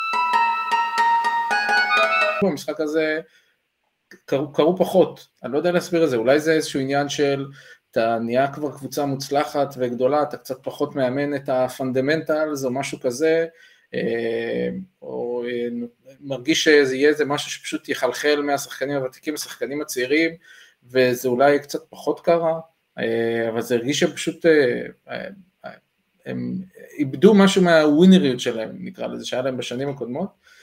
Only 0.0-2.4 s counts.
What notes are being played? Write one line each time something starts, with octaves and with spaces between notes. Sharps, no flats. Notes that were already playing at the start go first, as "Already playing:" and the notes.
Already playing: E6
B5
A#5
A#5
A#5
A#5
G#5 F#6
G#5 F#6
F#5
D#6
E5
F#5
E6
D#5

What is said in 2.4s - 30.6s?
במשחק הזה קרו, קרו פחות. אני לא יודע להסביר את זה. אולי זה איזשהו עניין של אתה נהיה כבר קבוצה מוצלחת וגדולה, אתה קצת פחות מאמן את ה fundamentals או משהו כזה, אה, או אה, מרגיש שזה יהיה איזה משהו שפשוט יחלחל מהשחקנים הוותיקים לשחקנים הצעירים, וזה אולי קצת פחות קרה, אה, אבל זה הרגיש שהם פשוט, הם איבדו משהו מהווינריות שלהם, נקרא לזה, שהיה להם בשנים הקודמות.